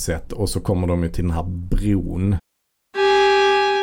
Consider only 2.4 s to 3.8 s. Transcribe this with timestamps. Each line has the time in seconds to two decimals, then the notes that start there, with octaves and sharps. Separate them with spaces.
2.95 G4 G#5